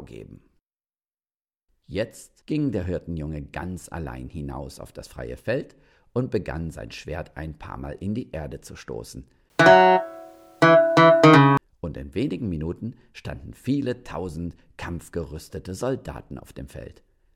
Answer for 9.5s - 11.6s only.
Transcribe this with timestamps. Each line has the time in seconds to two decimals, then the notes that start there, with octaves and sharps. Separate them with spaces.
9.59 E3
9.66 F#3
10.62 E3
10.97 E3
11.23 D#3
11.33 C#3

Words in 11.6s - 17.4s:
und in wenigen Minuten standen viele tausend kampfgerüstete Soldaten auf dem Feld.